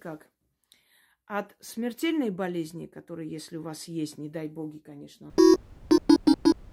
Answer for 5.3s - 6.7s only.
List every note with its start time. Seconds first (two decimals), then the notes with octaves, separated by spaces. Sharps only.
5.38 E4 F#4
5.91 D#4 F4
6.09 D4 E4
6.27 C#4 D#4
6.45 D4 E4